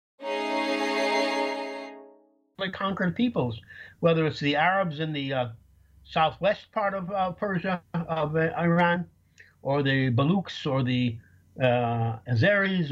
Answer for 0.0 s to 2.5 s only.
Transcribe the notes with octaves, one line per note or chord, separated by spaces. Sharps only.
A3 C#4 D#4 G#4 A#5 C7